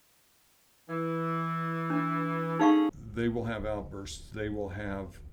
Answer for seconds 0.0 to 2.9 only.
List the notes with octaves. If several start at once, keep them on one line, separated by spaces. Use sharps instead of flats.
E3
D4
A3 C#4 D#4 G#4 F5 C#6